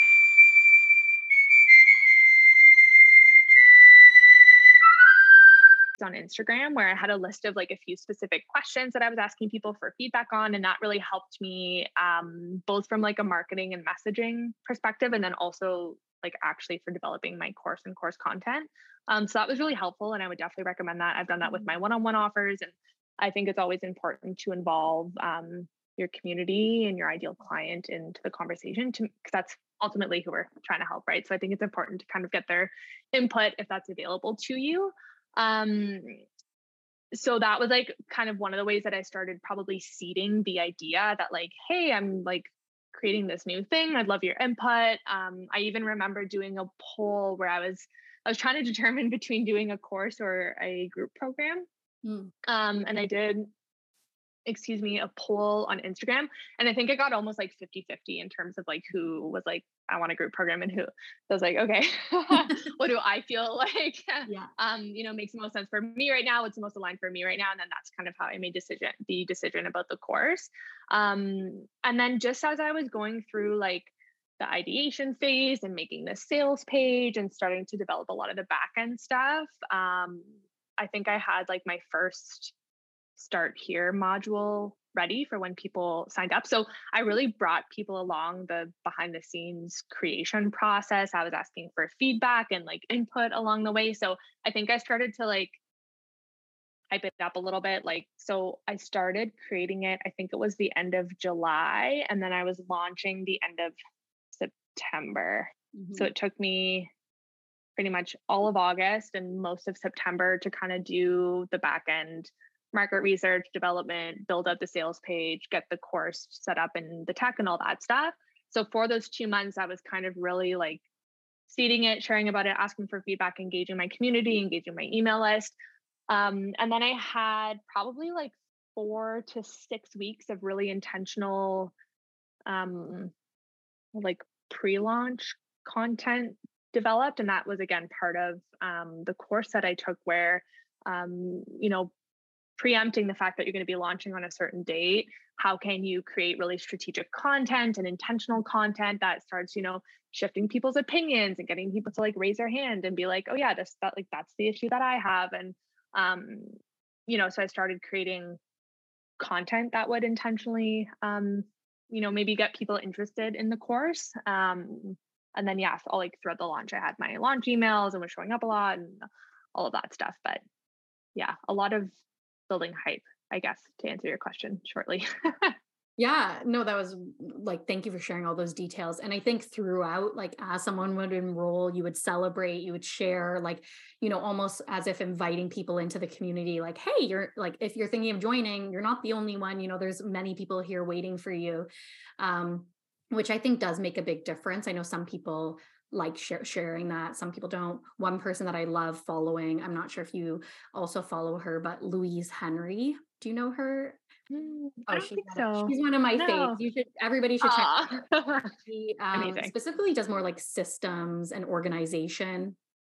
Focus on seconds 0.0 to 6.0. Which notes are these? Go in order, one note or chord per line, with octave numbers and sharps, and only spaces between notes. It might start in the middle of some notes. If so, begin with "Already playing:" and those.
Already playing: D7
C#7
D7
C7
C#7
C7
C7
B6
E6
F6
F#6
G6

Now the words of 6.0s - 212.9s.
on Instagram where I had a list of like a few specific questions that I was asking people for feedback on. And that really helped me um, both from like a marketing and messaging perspective, and then also like actually for developing my course and course content. Um, so that was really helpful. And I would definitely recommend that. I've done that with mm-hmm. my one on one offers. And I think it's always important to involve um, your community and your ideal client into the conversation to because that's ultimately who we're trying to help, right? So I think it's important to kind of get their input if that's available to you. Um, so that was like kind of one of the ways that I started probably seeding the idea that like, hey, I'm like creating this new thing. I'd love your input. Um, I even remember doing a poll where I was I was trying to determine between doing a course or a group program. Mm. Um, and I did excuse me, a poll on Instagram. And I think it got almost like 50 50 in terms of like who was like, I want a group program and who. So I was like, okay, what do I feel like, yeah. um, you know, makes the most sense for me right now? What's the most aligned for me right now? And then that's kind of how I made decision, the decision about the course. Um, and then just as I was going through like the ideation phase and making the sales page and starting to develop a lot of the back end stuff, um, I think I had like my first start here module ready for when people signed up. So I really brought people along the behind the scenes creation process. I was asking for feedback and like input along the way. So I think I started to like hype it up a little bit. Like, so I started creating it, I think it was the end of July, and then I was launching the end of September. Mm-hmm. So it took me pretty much all of August and most of September to kind of do the back end market research, development, build out the sales page, get the course set up and the tech and all that stuff. So for those two months, I was kind of really like seeding it, sharing about it, asking for feedback, engaging my community, engaging my email list. Um, and then I had probably like four to six weeks of really intentional, um, like pre launch content developed. And that was again part of um, the course that I took, where, um, you know, preempting the fact that you're going to be launching on a certain date how can you create really strategic content and intentional content that starts you know shifting people's opinions and getting people to like raise their hand and be like oh yeah this that like that's the issue that i have and um you know so i started creating content that would intentionally um you know maybe get people interested in the course um and then yes all like throughout the launch i had my launch emails and was showing up a lot and all of that stuff but yeah a lot of building hype i guess to answer your question shortly Yeah, no, that was like, thank you for sharing all those details. And I think throughout, like, as someone would enroll, you would celebrate, you would share, like, you know, almost as if inviting people into the community, like, hey, you're like, if you're thinking of joining, you're not the only one, you know, there's many people here waiting for you. Um, which I think does make a big difference. I know some people like sh- sharing that. Some people don't. One person that I love following, I'm not sure if you also follow her, but Louise Henry. Do you know her? Mm, oh, she's, so. she's one of my no. faves. You should everybody should Aww. check her. She um, specifically does more like systems and organization.